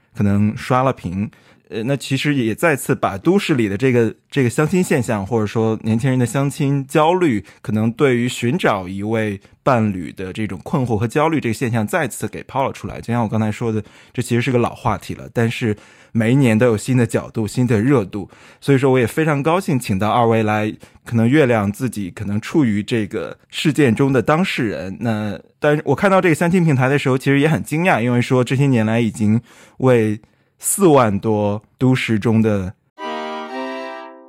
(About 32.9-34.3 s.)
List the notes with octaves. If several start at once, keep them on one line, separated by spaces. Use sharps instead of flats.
A#3 D#4 G4 B5
C4 E4 G4 A#5